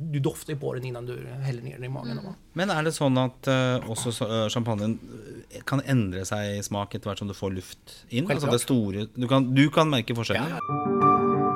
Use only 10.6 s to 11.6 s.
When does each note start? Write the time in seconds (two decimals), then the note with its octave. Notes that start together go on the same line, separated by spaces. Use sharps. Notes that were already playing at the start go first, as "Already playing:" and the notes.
Already playing: D6
10.69 D3
10.85 G3
11.00 D3 D6
11.18 G3
11.33 D3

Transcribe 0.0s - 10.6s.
du doftar på den innan du häller ner den i magen. Då. Men er det eh, så, eh, champagnen eh, kan endre seg i smak hvert som du får luft inn? Altså det store, du, kan, du kan merke forskjellen?